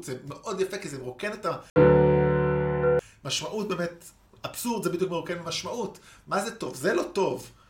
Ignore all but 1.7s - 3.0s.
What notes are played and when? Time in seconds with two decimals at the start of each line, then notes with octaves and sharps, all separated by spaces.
1.76 D2 D3 F#3 B4
2.83 B4